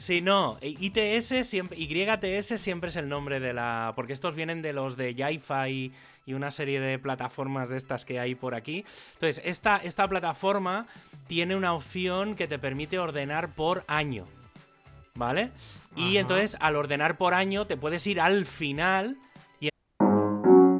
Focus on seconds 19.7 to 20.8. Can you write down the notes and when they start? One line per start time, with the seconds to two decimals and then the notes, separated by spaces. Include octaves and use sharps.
20.00 G#2
20.44 F#3 C#4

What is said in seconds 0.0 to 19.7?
sí, no. ITS siempre, YTS siempre es el nombre de la. Porque estos vienen de los de Jaifa y, y una serie de plataformas de estas que hay por aquí. Entonces, esta, esta plataforma tiene una opción que te permite ordenar por año. ¿Vale? Y Ajá. entonces, al ordenar por año, te puedes ir al final. Y